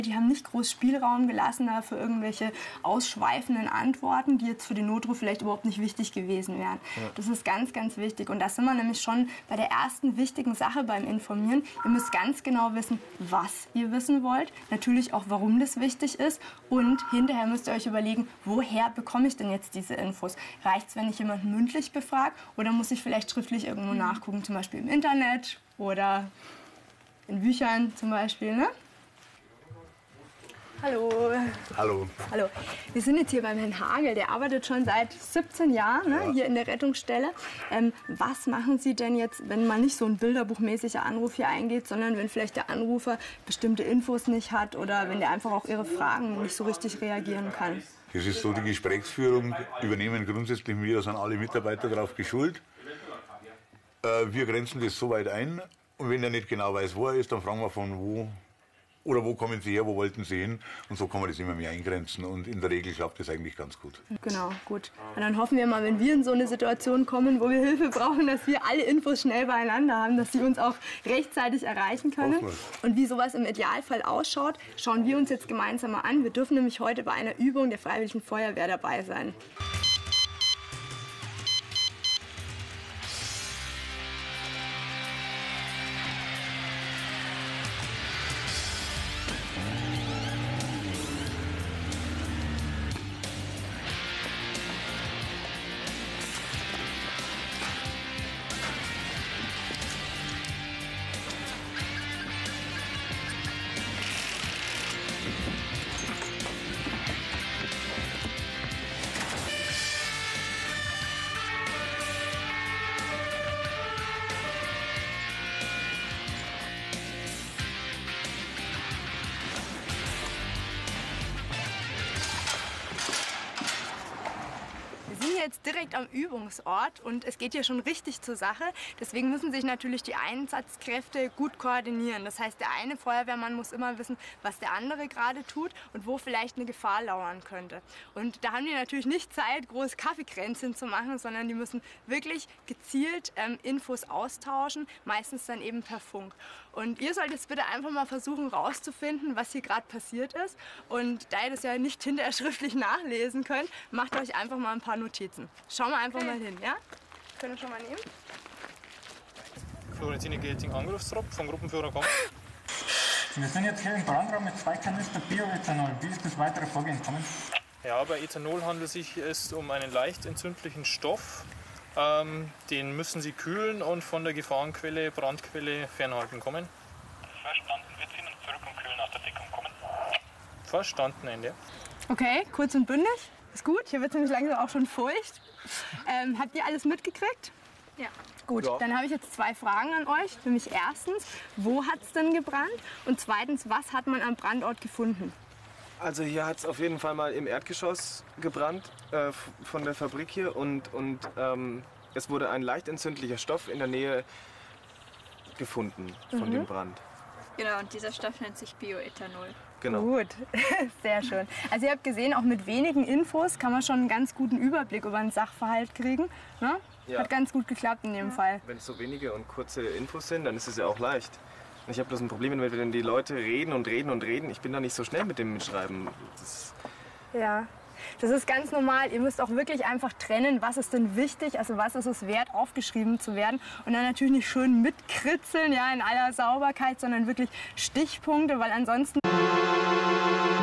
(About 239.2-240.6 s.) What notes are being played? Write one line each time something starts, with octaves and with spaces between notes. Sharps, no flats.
F3 F#3 A4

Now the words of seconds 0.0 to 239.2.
Die haben nicht groß Spielraum gelassen da für irgendwelche ausschweifenden Antworten, die jetzt für den Notruf vielleicht überhaupt nicht wichtig gewesen wären. Das ist ganz, ganz wichtig. Und da sind wir nämlich schon bei der ersten wichtigen Sache beim Informieren. Ihr müsst ganz genau wissen, was ihr wissen wollt. Natürlich auch, warum das wichtig ist. Und hinterher müsst ihr euch überlegen, woher bekomme ich denn jetzt diese Infos? Reicht es, wenn ich jemanden mündlich befrage? Oder muss ich vielleicht schriftlich irgendwo nachgucken, zum Beispiel im Internet oder in Büchern zum Beispiel, ne? Hallo. Hallo. Hallo. Wir sind jetzt hier beim Herrn Hagel, der arbeitet schon seit 17 Jahren ne, hier in der Rettungsstelle. Ähm, was machen Sie denn jetzt, wenn mal nicht so ein bilderbuchmäßiger Anruf hier eingeht, sondern wenn vielleicht der Anrufer bestimmte Infos nicht hat oder wenn der einfach auch Ihre Fragen nicht so richtig reagieren kann? Das ist so, die Gesprächsführung übernehmen grundsätzlich wir, da sind alle Mitarbeiter darauf geschult. Äh, wir grenzen das so weit ein und wenn er nicht genau weiß, wo er ist, dann fragen wir von wo oder wo kommen Sie her, wo wollten Sie hin und so kann man das immer mehr eingrenzen und in der Regel klappt das eigentlich ganz gut. Genau, gut. Und dann hoffen wir mal, wenn wir in so eine Situation kommen, wo wir Hilfe brauchen, dass wir alle Infos schnell beieinander haben, dass sie uns auch rechtzeitig erreichen können. Und wie sowas im Idealfall ausschaut, schauen wir uns jetzt gemeinsam mal an. Wir dürfen nämlich heute bei einer Übung der Freiwilligen Feuerwehr dabei sein. Direkt am Übungsort und es geht hier schon richtig zur Sache. Deswegen müssen sich natürlich die Einsatzkräfte gut koordinieren. Das heißt, der eine Feuerwehrmann muss immer wissen, was der andere gerade tut und wo vielleicht eine Gefahr lauern könnte. Und da haben die natürlich nicht Zeit, große Kaffeekränzchen zu machen, sondern die müssen wirklich gezielt ähm, Infos austauschen, meistens dann eben per Funk. Und ihr sollt jetzt bitte einfach mal versuchen rauszufinden, was hier gerade passiert ist. Und da ihr das ja nicht hinterher schriftlich nachlesen könnt, macht euch einfach mal ein paar Notizen. Schauen wir einfach mal hin, ja? Können wir schon mal nehmen? Florentine Gelting, Anrufstrop vom Gruppenführer kommt. Wir sind jetzt hier im Brandraum mit zwei Kanister Bioethanol. Wie ist das weitere Vorgehen kommen? Ja, bei Ethanol handelt es sich es um einen leicht entzündlichen Stoff. Ähm, den müssen Sie kühlen und von der Gefahrenquelle, Brandquelle fernhalten kommen. Verstanden. Wir ziehen uns zurück und kühlen aus der Deckung kommen. Verstanden, Ende. Okay, kurz und bündig. Ist gut. Hier wird es nämlich langsam auch schon feucht. Ähm, habt ihr alles mitgekriegt? Ja. Gut, dann habe ich jetzt zwei Fragen an euch. Nämlich erstens, wo hat es denn gebrannt? Und zweitens, was hat man am Brandort gefunden? Also hier hat es auf jeden Fall mal im Erdgeschoss gebrannt äh, von der Fabrik hier und, und ähm, es wurde ein leicht entzündlicher Stoff in der Nähe gefunden von dem Brand. Genau, und dieser Stoff nennt sich Bioethanol. Genau. Gut, sehr schön. Also ihr habt gesehen, auch mit wenigen Infos kann man schon einen ganz guten Überblick über einen Sachverhalt kriegen. Ne? Ja. Hat ganz gut geklappt in dem Fall. Wenn es so wenige und kurze Infos sind, dann ist es ja auch leicht. Ich habe bloß ein Problem, wenn wenn die Leute reden und reden und reden. Ich bin da nicht so schnell mit dem Mitschreiben. Das, Ja. Das ist ganz normal. Ihr müsst auch wirklich einfach trennen, was ist denn wichtig, also was ist es wert, aufgeschrieben zu werden. Und dann natürlich nicht schön mitkritzeln, ja, in aller Sauberkeit, sondern wirklich Stichpunkte, weil ansonsten